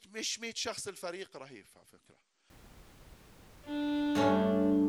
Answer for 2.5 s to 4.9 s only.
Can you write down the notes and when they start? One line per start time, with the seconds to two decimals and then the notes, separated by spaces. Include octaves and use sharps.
3.65 D4
4.15 G2 A3 C#4